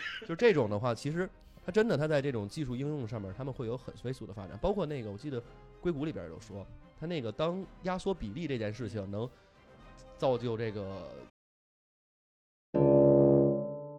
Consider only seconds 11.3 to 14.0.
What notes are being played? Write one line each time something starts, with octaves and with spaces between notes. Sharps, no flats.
C#2 D3